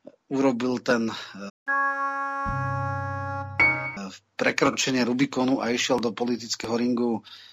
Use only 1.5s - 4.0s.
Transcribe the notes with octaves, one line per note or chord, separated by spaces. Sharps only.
C#4 C#6 G#6
G2 C3
C3 C#4 D#4 C#7